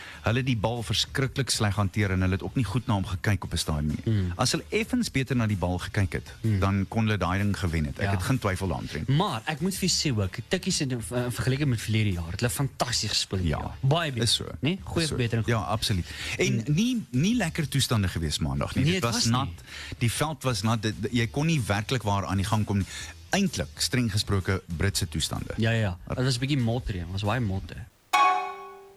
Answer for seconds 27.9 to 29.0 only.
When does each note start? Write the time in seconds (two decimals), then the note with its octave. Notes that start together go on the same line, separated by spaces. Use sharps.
28.13 G3 F#5 G#5 C#6